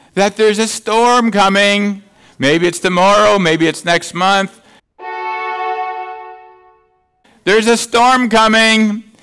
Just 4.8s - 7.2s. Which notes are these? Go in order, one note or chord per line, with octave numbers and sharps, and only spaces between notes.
F#4 A4